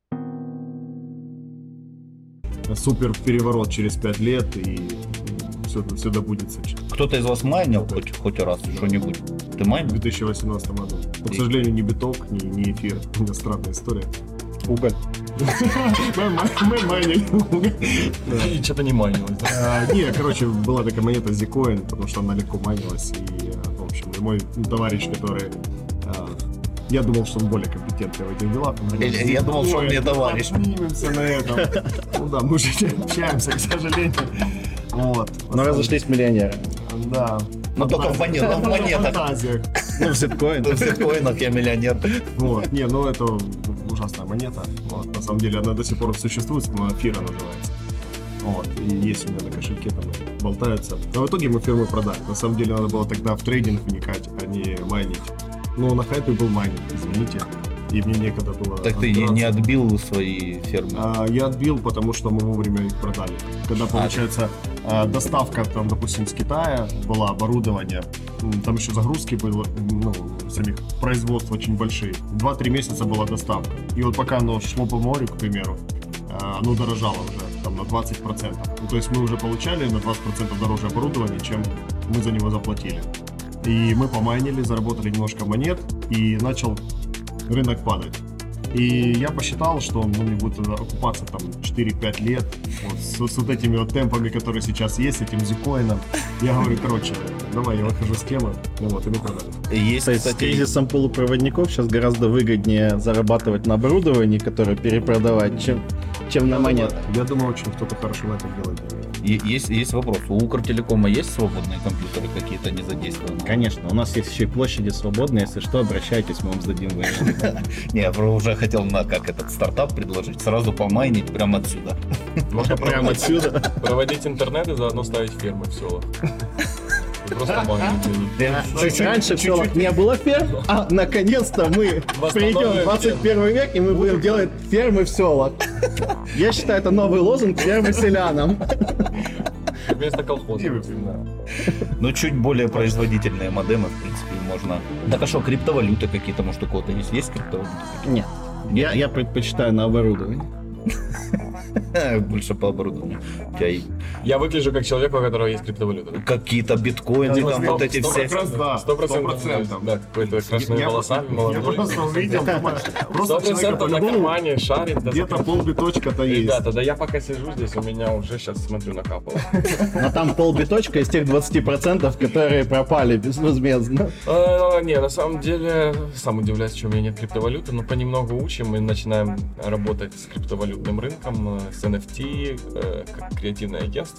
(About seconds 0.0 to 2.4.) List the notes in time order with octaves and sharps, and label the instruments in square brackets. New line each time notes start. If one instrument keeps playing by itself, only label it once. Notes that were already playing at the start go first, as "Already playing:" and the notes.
[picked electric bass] A#2 D#3 B3 C4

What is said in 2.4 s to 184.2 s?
супер переворот через 5 лет и все, все добудется Кто-то из вас майнил хоть, хоть раз что-нибудь? Ты в майнил? 2018 году. Но, к сожалению, ни биток, ни, ни эфир. У меня странная история. Уголь. Мы ма- мы майнили. Что-то не манилось. да? А, Не, короче, была такая монета Zcoin, потому что она легко майнилась. И, э, в общем, мой товарищ, который... а, Я думал, что он более компетентный в этих делах. Я- я думал, что он мне «Zcoin, товарищ». Поднимемся на этом. Ну да, мы уже не общаемся, к сожалению. Вот. Но разошлись миллионеры. Да. Но только в монетах, в монетах. Ну, в зиткоин. В биткоинах я миллионер. Вот. Не, ну это ужасная монета. Вот. На самом деле она до сих пор существует, но Фира называется. Вот. И есть у меня на кошельке там болтаются. Но в итоге мы фирму продали. На самом деле надо было тогда в трейдинг вникать, а не майнить. Но на хайпе был майнинг, извините. И мне некогда было... Так ты не, отбил свои фермы. А, Я отбил, потому что мы вовремя их продали. Когда, получается, а, доставка, там, допустим, с Китая была оборудование, там еще загрузки было, ну, самих производств очень большие. Два-три месяца была доставка. И вот пока оно шло по морю, к примеру, а, оно дорожало уже там на 20%. Ну, то есть мы уже получали на 20% дороже оборудование, чем мы за него заплатили. И мы помайнили, заработали немножко монет, и начал рынок падать. И я посчитал, что он ну, мне будет окупаться там 4-5 лет вот, с, с вот этими вот темпами, которые сейчас есть, этим зикоином. Я говорю, короче, давай я выхожу с темы. Ну вот, и мы продали. Есть, То есть с кстати, кризисом полупроводников сейчас гораздо выгоднее зарабатывать на оборудовании, которое перепродавать, чем, чем на монетах. Я думаю, очень кто-то хорошо в этом делает. есть, есть вопрос. У Укртелекома есть свободные компьютеры какие-то не задействованные? Конечно, у нас есть еще и площади свободные, если что, обращайтесь, мы вам сдадим. Не, я уже хотел на как этот стартап предложить. Сразу помайнить прямо отсюда. Можно Прямо отсюда. проводить интернет и заодно ставить фермы в селах. Просто То есть раньше в селах не было ферм, а наконец-то мы придем в 21 век, и мы будем делать фермы в селах. Я считаю, это новый лозунг фермы селянам. Вместо колхоза. Ну, чуть более производительные модемы, в принципе, можно... Так а что, криптовалюты какие-то, может, у кого-то есть? Есть криптовалюты? Нет. Я, я предпочитаю на оборудовании. Больше по оборудованию. У тебя и Я выгляжу как человек, у которого есть криптовалюта. какие-то биткоины, там вот эти все... Сто процентов. 100%. Да, какой-то красными Я, волосами, я молодой. просто увидел, просто человека процентов на кармане шарит. где-то полбиточка-то есть. Ребята, да я пока сижу здесь, у меня уже сейчас смотрю накапало. Но там полбиточка из тех 20%, которые пропали безвозмездно. Э, Не, на самом деле, сам удивляюсь, что у меня нет криптовалюты, но понемногу учим и начинаем работать с криптовалютным рынком, э, с NFT, э, как креативное агентство,